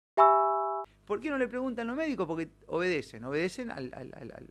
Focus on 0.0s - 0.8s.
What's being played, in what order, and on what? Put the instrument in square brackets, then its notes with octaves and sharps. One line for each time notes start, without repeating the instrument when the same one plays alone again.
[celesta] G4 E5 G#5 B5 C#6 E6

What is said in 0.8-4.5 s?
¿Por qué no le preguntan los médicos? Porque obedecen, obedecen al,